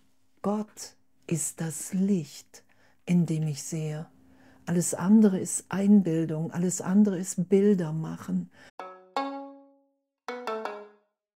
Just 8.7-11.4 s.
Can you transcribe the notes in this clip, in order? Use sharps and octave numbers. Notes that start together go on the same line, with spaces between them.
F#3
C#4
B3
A3
G#3